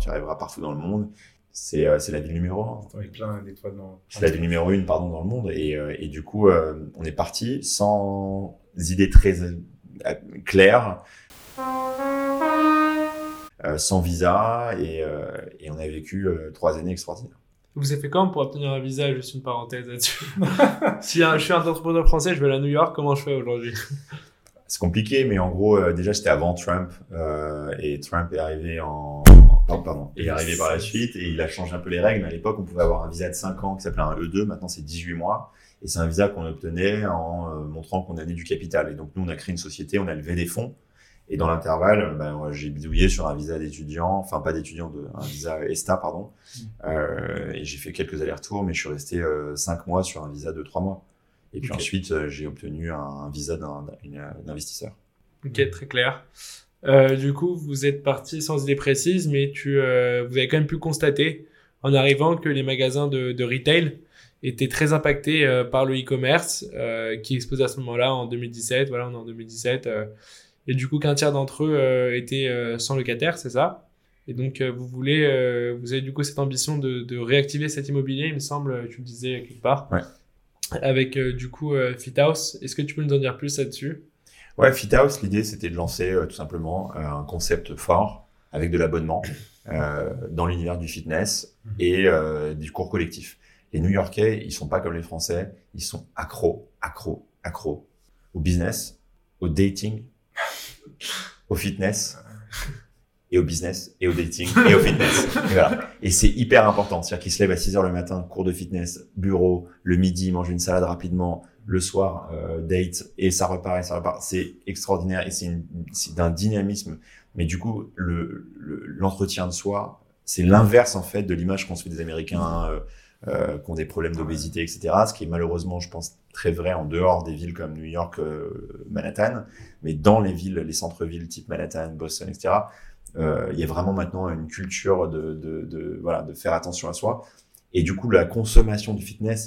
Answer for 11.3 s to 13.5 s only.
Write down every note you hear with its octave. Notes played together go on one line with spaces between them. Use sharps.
C4
C#4
D#4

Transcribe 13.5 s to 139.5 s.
sans visa et, et on a vécu trois années extraordinaires vous avez fait comment pour obtenir un visa Juste une parenthèse là-dessus. si je suis un entrepreneur français, je vais à New York, comment je fais aujourd'hui c'est compliqué, mais en gros, euh, déjà, c'était avant Trump, euh, et Trump est arrivé en, pardon, pardon, est arrivé par la suite, et il a changé un peu les règles. À l'époque, on pouvait avoir un visa de 5 ans qui s'appelait un E2, maintenant c'est 18 mois, et c'est un visa qu'on obtenait en euh, montrant qu'on avait du capital. Et donc, nous, on a créé une société, on a levé des fonds, et dans l'intervalle, ben, j'ai bidouillé sur un visa d'étudiant, enfin pas d'étudiant, de, un visa ESTA, pardon, mm. euh, et j'ai fait quelques allers-retours, mais je suis resté 5 mois sur un visa de 3 mois. Et puis ensuite, euh, j'ai obtenu un, visa d'investisseur. Ok, très clair. Euh, du coup, vous êtes parti sans idée précise, mais tu, euh, vous avez quand même pu constater en arrivant que les magasins de, de retail étaient très impactés euh, par le e-commerce euh, qui explosait à ce moment-là en 2017. Voilà, on est en 2017. Et du coup, qu'un tiers d'entre eux étaient sans locataire, c'est ça? Et donc, vous voulez, vous avez du coup cette ambition de, de réactiver cet immobilier, il me semble, tu le disais quelque part. Ouais avec euh, du coup euh, FitHouse. Est-ce que tu peux nous en dire plus là-dessus? Ouais, FitHouse, l'idée c'était de lancer euh, tout simplement un concept fort avec de l'abonnement euh, dans l'univers du fitness et euh, du cours collectif. Les New-Yorkais, ils sont pas comme les Français, ils sont accros, accros, accros au business, au dating, au fitness et au business et au dating et au fitness. Et, voilà. et c'est hyper important. C'est-à-dire qu'ils se lèvent à 6 heures le matin, cours de fitness, bureau, le midi, mange une salade rapidement, le soir, euh, date, et ça repart et ça repart. C'est extraordinaire et c'est d'un dynamisme. Mais du coup, le, l'entretien de soi, c'est l'inverse en fait de l'image qu'on se des Américains euh, euh, qui ont des problèmes d'obésité, etc. Ce qui est malheureusement, je pense, très vrai en dehors des villes comme New York, euh, Manhattan, mais dans les villes, les centres-villes type Manhattan, Boston, etc. Euh, il y a vraiment maintenant une culture de, voilà, de faire attention à soi. Et du coup, la consommation du fitness